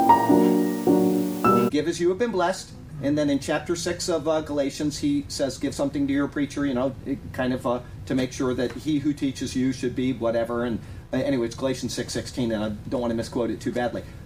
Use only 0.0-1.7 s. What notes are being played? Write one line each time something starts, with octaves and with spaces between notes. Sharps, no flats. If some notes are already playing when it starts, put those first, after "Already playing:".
Already playing: A#2 A#3 C#4 E4 G5
A#5
F#3 A#3 D4
F#3 A#3 D4
B2 G3 A#3 E6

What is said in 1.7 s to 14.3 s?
Give as you have been blessed. And then in chapter six of uh, Galatians, he says, "Give something to your preacher." You know, kind of uh, to make sure that he who teaches you should be whatever. And uh, anyway, it's Galatians six sixteen, and I don't want to misquote it too badly.